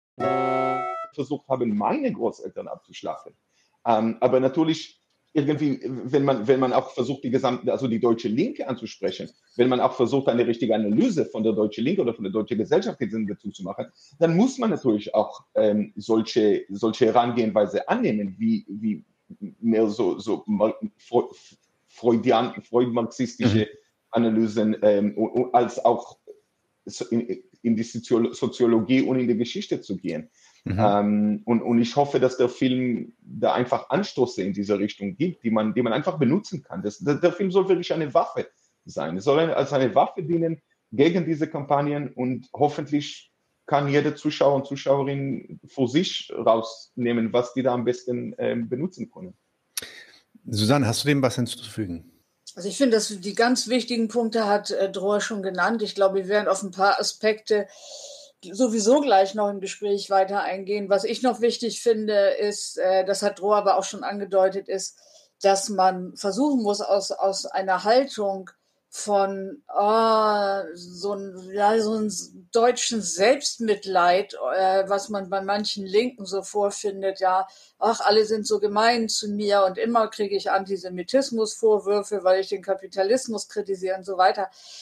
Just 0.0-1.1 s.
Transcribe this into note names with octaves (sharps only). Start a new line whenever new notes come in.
C3 F#4 C#5 E5 F#5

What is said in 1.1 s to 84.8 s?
versucht haben, meine Großeltern abzuschlachten. Ähm, aber natürlich irgendwie, wenn man, wenn man auch versucht, die gesamte, also die deutsche Linke anzusprechen, wenn man auch versucht, eine richtige Analyse von der deutschen Linke oder von der deutschen Gesellschaft dazu zu machen, dann muss man natürlich auch ähm, solche, solche Herangehenweise annehmen, wie, wie mehr so, so Freudian, Freud-marxistische mhm. Analysen, ähm, als auch in, in die Soziologie und in die Geschichte zu gehen. Mhm. Ähm, und, und ich hoffe, dass der Film da einfach Anstoße in diese Richtung gibt, die man, die man einfach benutzen kann. Das, der Film soll wirklich eine Waffe sein. Es soll als eine Waffe dienen gegen diese Kampagnen und hoffentlich kann jeder Zuschauer und Zuschauerin für sich rausnehmen, was die da am besten ähm, benutzen können. Susanne, hast du dem was hinzuzufügen? Also ich finde, dass die ganz wichtigen Punkte hat äh, Drohr schon genannt. Ich glaube, wir werden auf ein paar Aspekte sowieso gleich noch im Gespräch weiter eingehen. Was ich noch wichtig finde, ist, äh, das hat Droh aber auch schon angedeutet, ist, dass man versuchen muss, aus, aus einer Haltung von oh, so, ein, ja, so ein deutschen Selbstmitleid, äh, was man bei manchen Linken so vorfindet, ja, ach, alle sind so gemein zu mir und immer kriege ich Antisemitismusvorwürfe, weil ich den Kapitalismus kritisiere und so weiter